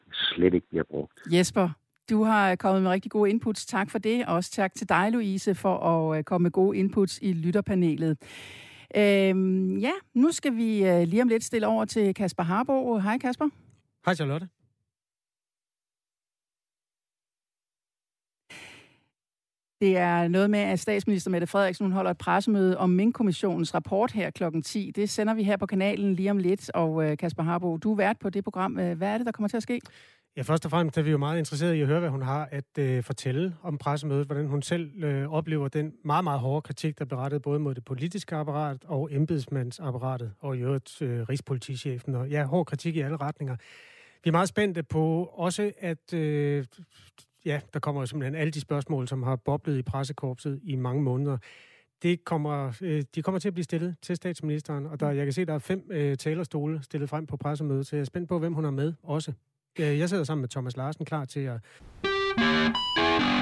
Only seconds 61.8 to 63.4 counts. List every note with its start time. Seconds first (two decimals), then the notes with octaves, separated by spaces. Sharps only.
62.04 G4
62.38 A#3 G4
62.75 B5
62.96 E4 G#4
63.19 B3 D4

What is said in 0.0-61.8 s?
slet ikke bliver brugt. Jesper, du har kommet med rigtig gode inputs. Tak for det. Og også tak til dig, Louise, for at øh, komme med gode inputs i lytterpanelet. Øhm, ja, nu skal vi øh, lige om lidt stille over til Kasper Harbo. Hej Kasper. Hej Charlotte. Det er noget med, at statsminister Mette Frederiksen hun holder et pressemøde om Mink-kommissionens rapport her klokken 10. Det sender vi her på kanalen lige om lidt. Og øh, Kasper Harbo, du er vært på det program. Øh, hvad er det, der kommer til at ske? Ja, først og fremmest er vi jo meget interesserede i at høre, hvad hun har at øh, fortælle om pressemødet, hvordan hun selv øh, oplever den meget, meget hårde kritik, der er berettet både mod det politiske apparat og embedsmandsapparatet, og i øvrigt øh, rigspolitichefen. Og ja, hård kritik i alle retninger. Vi er meget spændte på også, at øh, ja, der kommer jo simpelthen alle de spørgsmål, som har boblet i pressekorpset i mange måneder. Det kommer, øh, de kommer til at blive stillet til statsministeren, og der, jeg kan se, der er fem øh, talerstole stillet frem på pressemødet, så jeg er spændt på, hvem hun har med også. Øh, jeg sidder sammen med Thomas Larsen klar til at